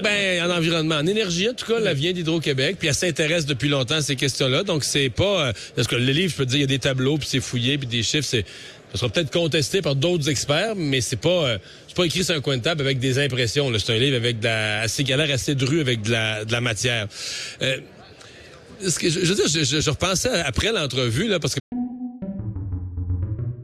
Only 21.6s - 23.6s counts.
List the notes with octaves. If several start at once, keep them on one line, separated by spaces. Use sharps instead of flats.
B3
C4
B3
G3
A2
G2
F#2
F#2
F#2
A2
B2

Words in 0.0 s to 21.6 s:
Ben, en environnement. En énergie, en tout cas, elle vient d'Hydro-Québec. Puis elle s'intéresse depuis longtemps à ces questions-là. Donc, c'est pas... euh, parce que le livre, je peux te dire, il y a des tableaux, puis c'est fouillé, puis des chiffres, c'est... Ça sera peut-être contesté par d'autres experts, mais c'est pas... euh, c'est pas écrit sur un coin de table avec des impressions. C'est un livre avec de la... assez galère, assez dru avec de la, de la matière. Euh, ce que je, je veux dire, je, je- je repensais après l'entrevue, là, parce que